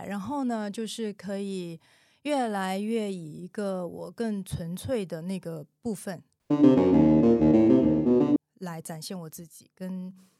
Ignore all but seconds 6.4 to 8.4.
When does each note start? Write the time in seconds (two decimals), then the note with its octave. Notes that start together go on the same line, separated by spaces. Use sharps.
6.50 D3
6.63 C3
6.76 F#2
6.93 D#2
7.22 A#2
7.40 D#2
7.53 A2
7.69 C3
7.82 D#2
8.05 B2
8.20 D3